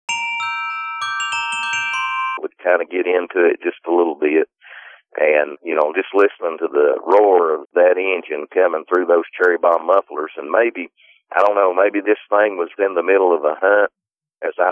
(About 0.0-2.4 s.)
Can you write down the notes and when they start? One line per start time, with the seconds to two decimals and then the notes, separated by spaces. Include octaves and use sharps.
0.09 A#5 D7 F7
0.40 E6 G6
0.70 A#5
1.02 D6 G6
1.20 F7
1.32 A#5 E7 G7
1.52 E7 G7
1.63 D6 G6
1.73 D7 F7
1.94 C6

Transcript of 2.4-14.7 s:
would kind of get into it just a little bit. And, you know, just listening to the roar of that engine coming through those cherry bomb mufflers and maybe, I don't know, maybe this thing was in the middle of a hunt as I